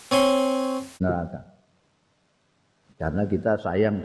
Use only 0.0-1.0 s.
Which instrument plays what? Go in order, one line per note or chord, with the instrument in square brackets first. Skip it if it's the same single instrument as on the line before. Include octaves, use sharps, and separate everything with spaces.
[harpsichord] C4 C#5 G#5 C6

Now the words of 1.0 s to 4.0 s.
neraka. Karena kita sayang